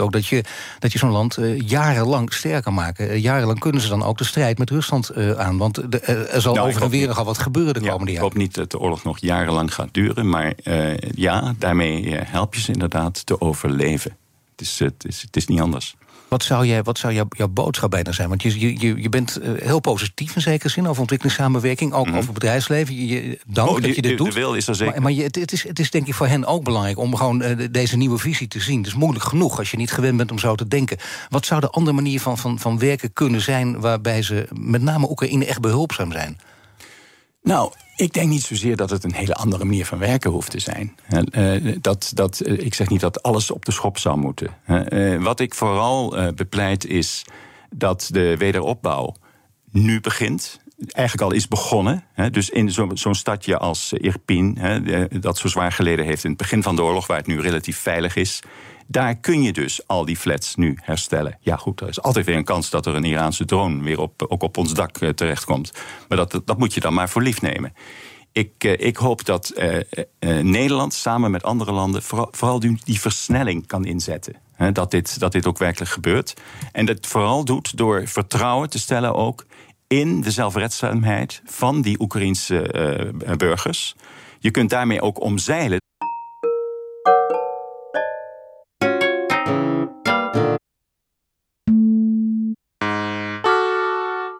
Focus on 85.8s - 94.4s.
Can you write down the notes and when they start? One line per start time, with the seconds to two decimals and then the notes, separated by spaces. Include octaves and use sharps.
86.01 A#5
86.43 A#4
87.05 A#4 C#5 F#5 D6
87.30 B4 A5
87.94 C5 D5 D#5 A5
88.81 C#4 F4 F#4
89.01 C#5
89.30 C4 D#4
89.46 C#3 E3
90.05 G3 A#3 B4 F5
90.33 A#2 D3 D#3
91.68 A3
92.81 G#2
93.44 F#4 A4 A5 D6 F6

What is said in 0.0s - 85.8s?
ook dat je, dat je zo'n land uh, jarenlang sterker kan maken. Uh, jarenlang kunnen ze dan ook de strijd met Rusland aan. Want de, er zal nou, over en weer nogal wat gebeuren de ja, komende jaren. Ik hoop niet dat de oorlog nog jarenlang gaat duren. Maar ja, daarmee help je ze inderdaad te overleven. Het is, het is, het is niet anders. Wat zou, jij, wat zou jouw, jouw boodschap bijna zijn? Want je, je, je bent eh, heel positief in zekere zin over ontwikkelingssamenwerking, ook mm over bedrijfsleven. Je, dank oh, dat je dit doet. De wil is er zeker. Maar, maar je, het, is, het is denk ik voor hen ook belangrijk om gewoon uh, deze nieuwe visie te zien. Het is moeilijk genoeg als je niet gewend bent om zo te denken. Wat zou de andere manier van, van, van werken kunnen zijn waarbij ze met name Oekraïne echt behulpzaam zijn? Nou, ik denk niet zozeer dat het een hele andere manier van werken hoeft te zijn. Uh, dat, dat, uh, ik zeg niet dat alles op de schop zou moeten. Uh, wat ik vooral bepleit is dat de wederopbouw nu begint. Eigenlijk al is begonnen. Dus in zo'n zo stadje als Irpin, dat zo zwaar geleden heeft in het begin van de oorlog, waar het nu relatief veilig is. Daar kun je dus al die flats nu herstellen. Ja, goed, er is altijd weer een kans dat er een Iraanse drone weer op, ook op ons dak uh, terechtkomt. Maar dat, dat moet je dan maar voor lief nemen. Ik, uh, ik hoop dat uh, Nederland samen met andere landen vooral, vooral die, versnelling kan inzetten. Dat, dit, dat dit ook werkelijk gebeurt. En dat vooral doet door vertrouwen te stellen ook in de zelfredzaamheid van die Oekraïense burgers. Je kunt daarmee ook omzeilen